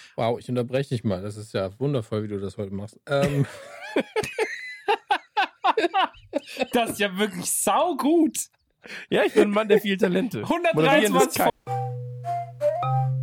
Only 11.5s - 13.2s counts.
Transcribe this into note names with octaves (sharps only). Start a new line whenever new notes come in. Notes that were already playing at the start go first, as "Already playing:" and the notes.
B2 G5
F5
D5
D#5
F5
C3 G5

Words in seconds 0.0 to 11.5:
Wow, ich unterbreche dich mal. Das ist ja wundervoll, wie du das heute machst. Ähm, Das ist ja wirklich saugut. Ja, ich bin ein Mann der viel Talente. Moderieren ist 123 keins.